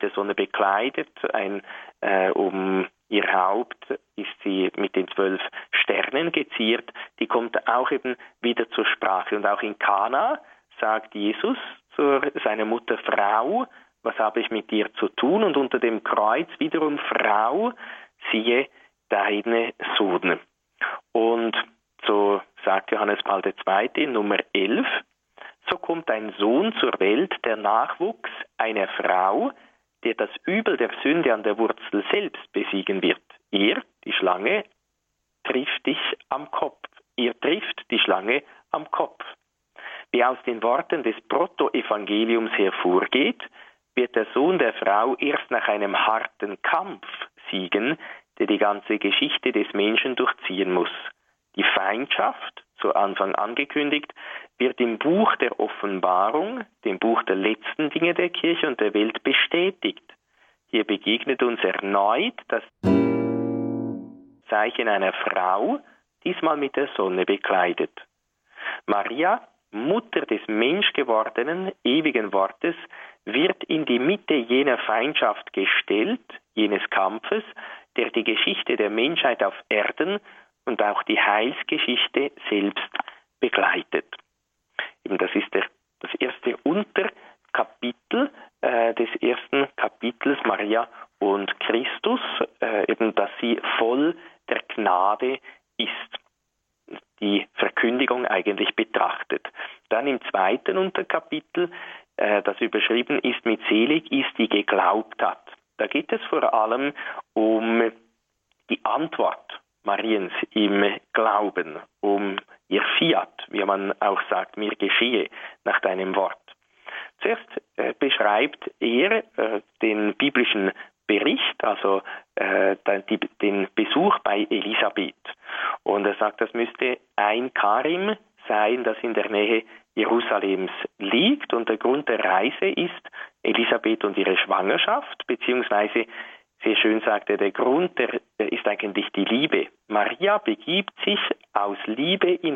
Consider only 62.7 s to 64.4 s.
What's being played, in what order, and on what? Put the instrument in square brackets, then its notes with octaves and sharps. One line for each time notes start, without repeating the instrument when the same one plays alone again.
[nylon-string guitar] A#2 G3 C#4 E4